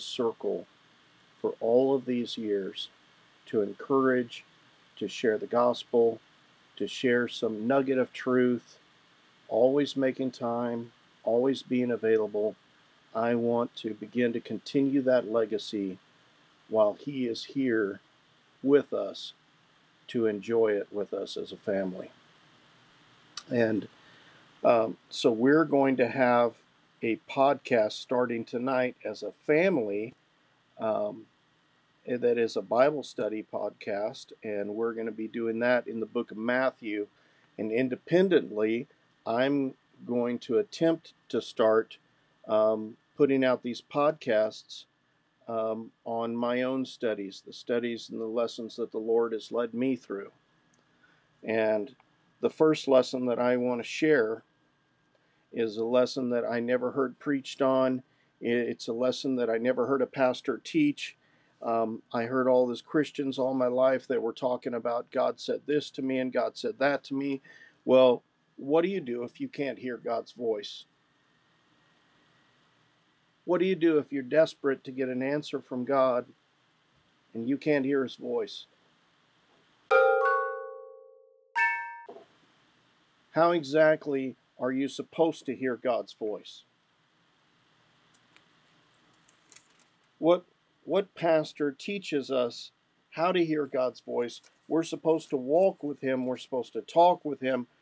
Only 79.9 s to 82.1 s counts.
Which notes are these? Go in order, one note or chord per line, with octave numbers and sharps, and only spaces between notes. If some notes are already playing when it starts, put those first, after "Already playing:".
A4 A#4 C5 G5 D#6 F6
C#6 F#6
A#5 G6 A6 C#7 E7